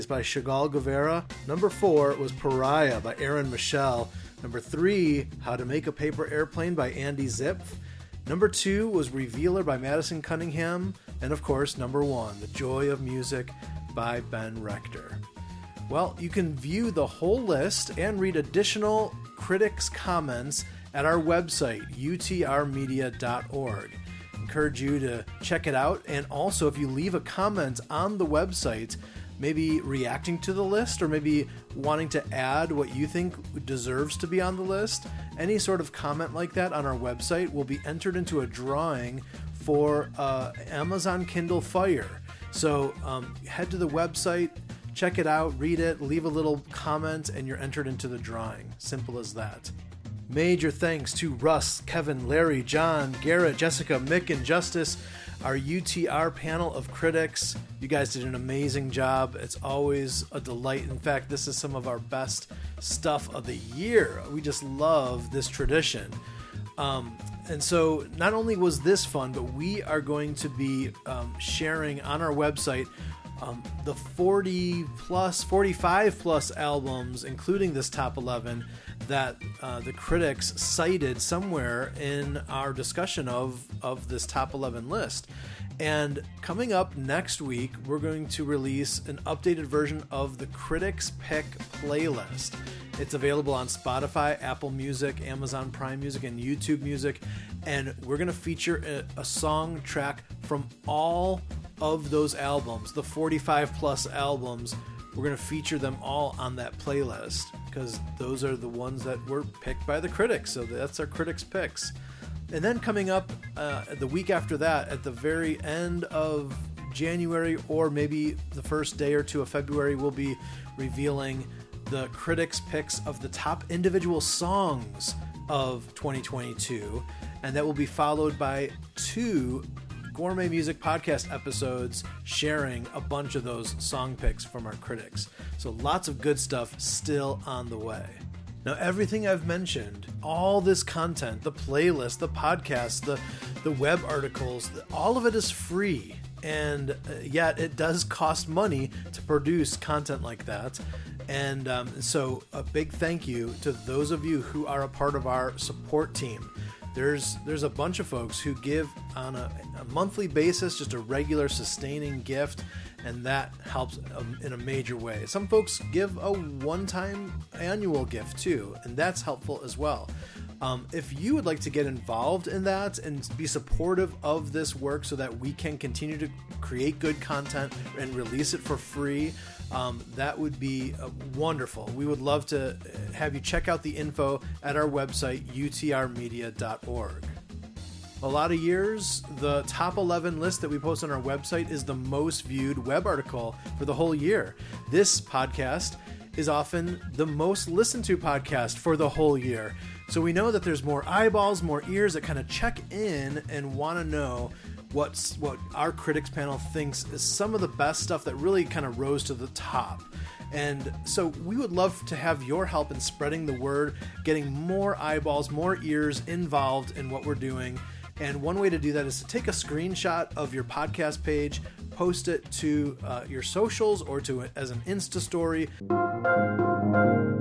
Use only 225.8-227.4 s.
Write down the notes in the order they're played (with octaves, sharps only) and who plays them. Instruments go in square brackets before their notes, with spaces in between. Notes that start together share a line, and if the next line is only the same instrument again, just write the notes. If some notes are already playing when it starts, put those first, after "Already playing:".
[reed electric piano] G2
[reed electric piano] G#2 [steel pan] F4
[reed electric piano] A#2
[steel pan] C5 F5
[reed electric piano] G#2 C3
[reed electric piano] G2 [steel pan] F4
[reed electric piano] G#2
[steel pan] C5 F5
[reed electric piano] A#2 C#3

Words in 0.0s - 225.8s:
by Chagall Guevara. Number four was Pariah by Aaron Michelle. Number three, How to Make a Paper Airplane by Andy Zipf. Number two was Revealer by Madison Cunningham. And of course, number one, The Joy of Music by Ben Rector. Well, you can view the whole list and read additional critics' comments at our website, utrmedia.org. Encourage you to check it out. And also, if you leave a comment on the website, maybe reacting to the list or maybe wanting to add what you think deserves to be on the list, any sort of comment like that on our website will be entered into a drawing for uh, Amazon Kindle Fire. So um, head to the website, check it out, read it, leave a little comment, and you're entered into the drawing. Simple as that. Major thanks to Russ, Kevin, Larry, John, Garrett, Jessica, Mick, and Justice, our UTR panel of critics. You guys did an amazing job. It's always a delight. In fact, this is some of our best stuff of the year. We just love this tradition. Um, and so, not only was this fun, but we are going to be um, sharing on our website um, the 40 plus, 45 plus albums, including this top 11, that uh, the critics cited somewhere in our discussion of, of this top 11 list. And coming up next week, we're going to release an updated version of the Critics Pick playlist. It's available on Spotify, Apple Music, Amazon Prime Music, and YouTube Music. And we're going to feature a, a song track from all of those albums, the 45 plus albums. We're going to feature them all on that playlist because those are the ones that were picked by the critics. So that's our critics' picks. And then coming up uh, the week after that, at the very end of January or maybe the first day or two of February, we'll be revealing the critics' picks of the top individual songs of 2022. And that will be followed by two gourmet music podcast episodes sharing a bunch of those song picks from our critics. So lots of good stuff still on the way. Now, everything I've mentioned, all this content, the playlist, the podcast, the, the web articles, all of it is free. And uh, yet, it does cost money to produce content like that. And um, so, a big thank you to those of you who are a part of our support team. There's there's a bunch of folks who give on a, a monthly basis, just a regular sustaining gift, and that helps um, in a major way. Some folks give a one-time annual gift too, and that's helpful as well. Um, if you would like to get involved in that and be supportive of this work so that we can continue to create good content and release it for free, um, that would be uh, wonderful. We would love to have you check out the info at our website, utrmedia.org. A lot of years, the top 11 list that we post on our website is the most viewed web article for the whole year. This podcast is often the most listened to podcast for the whole year. So we know that there's more eyeballs, more ears that kind of check in and want to know what's what our critics panel thinks is some of the best stuff that really kind of rose to the top. And so we would love to have your help in spreading the word, getting more eyeballs, more ears involved in what we're doing. And one way to do that is to take a screenshot of your podcast page, post it to uh, your socials or to it as an Insta story.